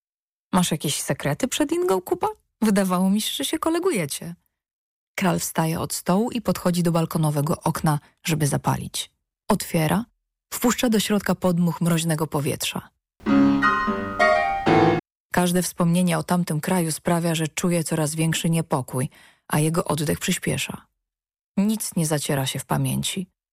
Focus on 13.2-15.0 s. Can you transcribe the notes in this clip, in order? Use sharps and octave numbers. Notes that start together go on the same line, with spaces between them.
G#2 C#3
C6 D#6 F6 F#6 A#6
G2
D#5 F5 C#6 A#6 C#7
G5
D2 A2 D#3 E3 B3 F4